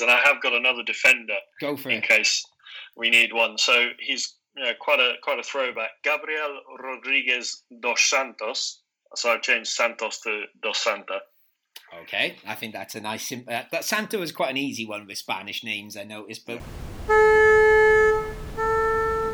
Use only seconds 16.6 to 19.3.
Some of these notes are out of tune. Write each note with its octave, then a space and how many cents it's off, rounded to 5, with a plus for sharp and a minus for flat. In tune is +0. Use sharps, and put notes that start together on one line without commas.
A4 -30
A4 +20